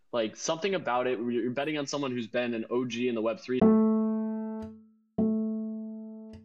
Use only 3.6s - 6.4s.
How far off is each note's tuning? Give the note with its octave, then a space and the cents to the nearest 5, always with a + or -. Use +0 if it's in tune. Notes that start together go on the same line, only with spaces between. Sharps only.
A3 -5
A3 -5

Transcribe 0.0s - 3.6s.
Like something about it, you're betting on someone who's been an OG in the Web3